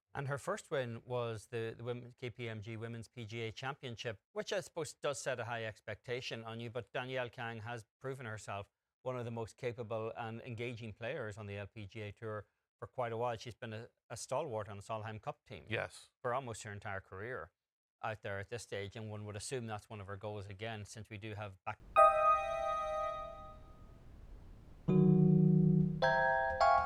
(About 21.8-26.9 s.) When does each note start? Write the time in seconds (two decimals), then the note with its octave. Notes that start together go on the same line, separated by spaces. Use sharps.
21.96 D#5 E5 G5 D#6
24.88 D3 D#3 F#3 F#4
26.02 C5 E5 G5 A#5 G6 G#6
26.61 E5 F5 G5 G#5 C#6 F6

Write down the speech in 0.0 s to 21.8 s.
And her first win was the, the women, KPMG Women's PGA Championship, which I suppose does set a high expectation on you. But Danielle Kang has proven herself one of the most capable and engaging players on the LPGA Tour for quite a while. She's been a, a stalwart on the Solheim Cup team Yes. for almost her entire career out there at this stage. And one would assume that's one of her goals again, since we do have back